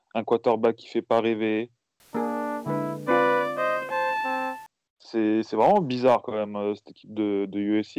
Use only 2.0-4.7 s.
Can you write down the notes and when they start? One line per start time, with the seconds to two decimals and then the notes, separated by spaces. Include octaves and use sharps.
2.15 A#3 D4 G#4
2.66 D3 G#3 E4 B4
3.08 C4 F4 B4 D5
3.57 C5 D#5
3.91 C5 A5
4.25 C4